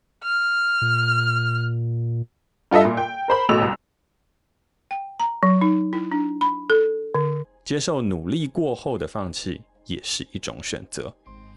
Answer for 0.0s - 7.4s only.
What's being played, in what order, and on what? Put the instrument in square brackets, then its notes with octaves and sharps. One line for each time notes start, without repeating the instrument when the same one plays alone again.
[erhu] F6
[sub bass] A#2
[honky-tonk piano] G2 F4 A4 D#5 E5
A#2
G5
A#4 C5 B5
A1 B2 A3 E6 F7
C2
[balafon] G5
A#5
F#3
D#4
E4
D4
B5
A4
D3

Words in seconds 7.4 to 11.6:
接受努力过后的放弃也是一种选择。